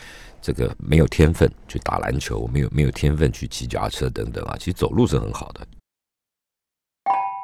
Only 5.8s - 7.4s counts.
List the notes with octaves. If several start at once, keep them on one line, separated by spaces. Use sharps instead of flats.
G5 A5 B5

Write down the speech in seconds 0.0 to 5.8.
这个没有天分去打篮球，没有没有天分去骑脚踏车等等啊，其实走路是很好的。